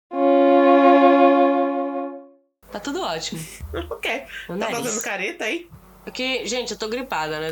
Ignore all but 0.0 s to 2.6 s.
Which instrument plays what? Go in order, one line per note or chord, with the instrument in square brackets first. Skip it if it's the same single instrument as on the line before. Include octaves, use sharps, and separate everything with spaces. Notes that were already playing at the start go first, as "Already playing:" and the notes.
[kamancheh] C#4 F4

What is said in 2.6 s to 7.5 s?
Tá tudo ótimo. Ok. O Tá nariz. fazendo careta aí? Porque, gente, eu tô gripada, né?